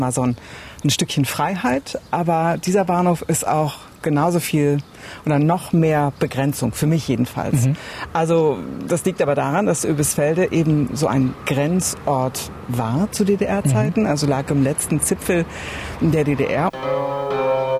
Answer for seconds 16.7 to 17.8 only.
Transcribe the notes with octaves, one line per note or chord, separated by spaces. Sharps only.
C3
C#3
C3